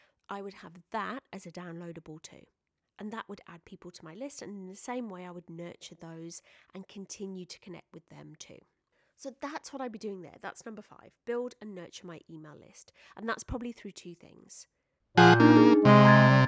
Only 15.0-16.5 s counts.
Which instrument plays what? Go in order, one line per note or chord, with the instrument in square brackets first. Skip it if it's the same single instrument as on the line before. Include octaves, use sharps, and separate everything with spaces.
[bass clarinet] A#2 [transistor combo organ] F3 G#4 F#5 [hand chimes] G6
[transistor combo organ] A#3 [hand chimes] D4 D#4
[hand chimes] G#4
[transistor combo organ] C3 [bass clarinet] G#3
[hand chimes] A#5 G#6 A6
[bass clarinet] G3